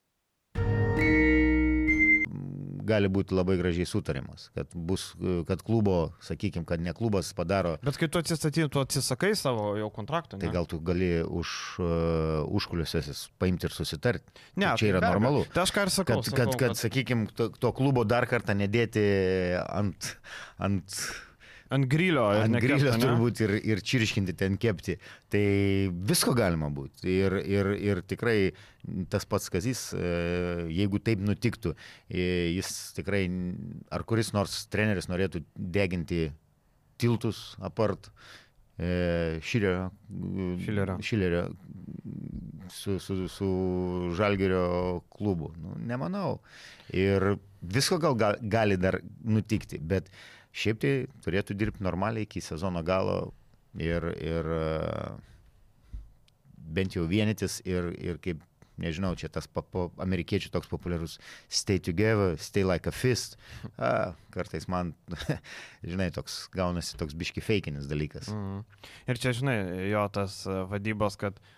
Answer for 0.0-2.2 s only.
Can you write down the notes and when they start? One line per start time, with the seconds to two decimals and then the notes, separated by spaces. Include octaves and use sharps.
0.55 F#1 G#2 A#4
0.97 B1 D#4 B6 C#7
1.88 A3 C7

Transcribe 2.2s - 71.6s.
gali būti labai gražiai sutarimas, kad, bus, e, kad klubo, sakykime, kad ne klubas padaro Bet kai tu atsistatydini, tu atsisakai savo jau kontrakto. Tai ne? gal tu gali už uh, užkuliuosius paimti ir susitarti. Ne, Tai čia yra be abejo. normalu. Tai aš ką ir sakau. Kad, kad, kad sakykime, to, to klubo dar kartą nedėti ant, ant, ant grilio. ant grilio ane? turbūt ir, ir čirškinti ten kepti. Tai visko galima būti. Ir, ir, ir tikrai tas pats kazys, e, jeigu taip nutiktų, e, jis tikrai, ar kuris nors treneris norėtų deginti tiltus apart Šilerio, Šilerio. Šilerio su, su, su Žalgerio klubu. Nu, nemanau. Ir visko gal, gal gali dar nutikti, bet šiaip tai turėtų dirbti normaliai iki sezono galo ir, ir e, bent jau vienytis ir, ir kaip nežinau, čia tas pa, po, amerikiečių toks populiarus stay together, stay like a fist. A, kartais man, žinai, toks gaunasi toks biški feikinis dalykas. Mhm. Ir čia, žinai, jo tas e, vadybos, kad